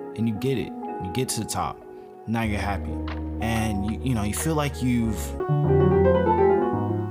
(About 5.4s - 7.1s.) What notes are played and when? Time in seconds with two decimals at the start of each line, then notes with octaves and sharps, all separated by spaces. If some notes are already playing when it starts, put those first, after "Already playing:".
Already playing: F#4
5.48 D3
5.64 F2 G4
5.80 F#3 F#4
5.91 F2 G4
6.05 C5
6.10 A3 B4
6.26 F3 A4
6.38 G#3 G4
6.49 F4
6.58 B3 F#4
6.72 G#2
6.88 F3